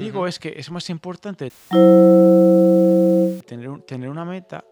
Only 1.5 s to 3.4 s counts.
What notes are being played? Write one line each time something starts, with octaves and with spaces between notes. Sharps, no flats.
F#3 E4 C5